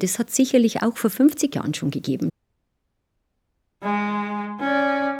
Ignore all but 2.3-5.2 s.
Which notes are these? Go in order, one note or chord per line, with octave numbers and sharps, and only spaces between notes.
G#3
C#4 D5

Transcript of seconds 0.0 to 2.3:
Das hat sicherlich auch vor 50 Jahren schon gegeben,